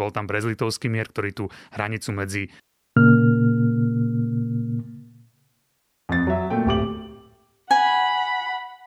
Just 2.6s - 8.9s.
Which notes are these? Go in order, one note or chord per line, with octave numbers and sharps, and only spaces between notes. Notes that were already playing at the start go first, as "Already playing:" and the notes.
A#2 C#3 A#3 F6
F2 A6
F#3 E5
A#2 A3 G5
D1 G4 D6 F#7
F#5 G#5 B5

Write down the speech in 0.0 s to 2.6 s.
Bol tam Brezlitovský mier, ktorý tú hranicu medzi